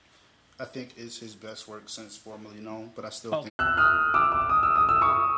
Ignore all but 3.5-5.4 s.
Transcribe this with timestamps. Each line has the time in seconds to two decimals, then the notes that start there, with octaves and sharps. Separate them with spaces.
3.59 E6 F#6
3.77 D#6 F6
4.14 D6 E6
4.32 D6 E6
4.49 D#6
4.63 E6
4.76 D#6
4.89 E6
5.01 C#6 D#6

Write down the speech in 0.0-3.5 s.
I think it's his best work since Formerly Known, but I still Okay.